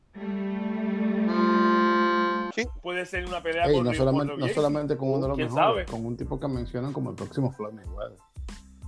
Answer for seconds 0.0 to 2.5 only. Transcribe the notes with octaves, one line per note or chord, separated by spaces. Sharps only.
G3 A3
F3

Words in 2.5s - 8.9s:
¿Sí? Puede ser una pelea Ey, con no, solamente, no solamente con uno de los ¿Quién mejores, sabe? con un tipo que mencionan como el próximo Floyd Mayweather.